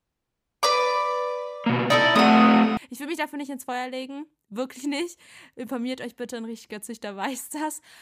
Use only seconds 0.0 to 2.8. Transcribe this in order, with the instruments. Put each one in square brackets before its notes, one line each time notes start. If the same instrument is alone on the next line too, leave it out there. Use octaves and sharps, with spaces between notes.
[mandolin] B4 D5 D6
[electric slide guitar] B2 A#3
[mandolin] D#4 E4 A4 [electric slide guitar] D5
[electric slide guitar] A3 C4 A4 [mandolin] F#5 D#6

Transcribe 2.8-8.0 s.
Ich will mich dafür nicht ins Feuer legen, wirklich nicht. Informiert euch bitte, ein richtiger Züchter weiß das.